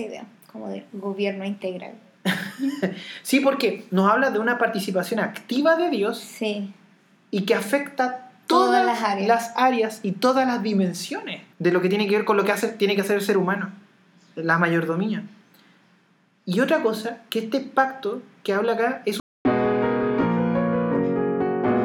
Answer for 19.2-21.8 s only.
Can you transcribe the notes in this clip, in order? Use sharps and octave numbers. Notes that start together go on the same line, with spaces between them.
B2 G#3 B3 F#4
G#4
A#4
G#4
A#2 F3 A#3 A#4
B4
C#5
B4
C#3 F#3 A#3 A#4
G#4
F#4
A#2 G#3 B3 F#4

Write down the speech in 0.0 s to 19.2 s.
idea, como de gobierno integral. Sí, porque nos habla de una participación activa de Dios Sí. y que afecta Todas todas, las áreas. las áreas y todas las dimensiones de lo que tiene que ver con lo que hace, tiene que hacer el ser humano, la mayordomía. Y otra cosa, que este pacto que habla acá es